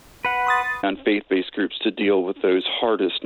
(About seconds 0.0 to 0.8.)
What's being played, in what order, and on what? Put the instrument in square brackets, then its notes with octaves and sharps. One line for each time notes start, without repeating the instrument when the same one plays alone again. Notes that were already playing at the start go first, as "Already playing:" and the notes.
[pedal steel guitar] B4 F#5
[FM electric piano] C6 D#6 A6